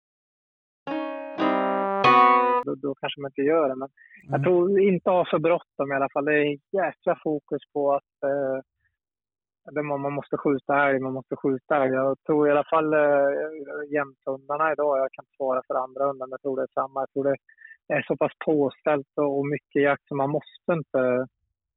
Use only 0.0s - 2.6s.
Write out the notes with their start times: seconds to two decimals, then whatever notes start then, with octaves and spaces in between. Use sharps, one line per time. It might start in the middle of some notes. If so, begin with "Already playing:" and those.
0.87 C#4 D#4
1.38 G3 C4 D#4 E4
2.04 B3 C4 F#4 C#6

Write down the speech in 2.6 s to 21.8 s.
Då, då kanske man inte gör det. Men jag Mm. tror inte ha för bråttom i alla fall. Det är jäkla fokus på att eh, det, man man måste skjuta älg, man måste skjuta älg. Jag tror i alla fall eh, jämthundarna idag, jag kan inte svara för andra hundar, men jag tror det är samma. Jag tror det är så pass påställt och, mycket jakt så man måste inte